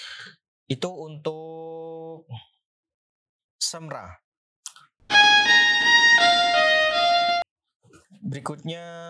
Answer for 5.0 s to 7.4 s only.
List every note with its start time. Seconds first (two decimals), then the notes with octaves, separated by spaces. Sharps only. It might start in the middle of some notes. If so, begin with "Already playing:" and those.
5.11 G#5
5.47 A#5
5.83 A#5
6.20 F5
6.56 D#5
6.93 F5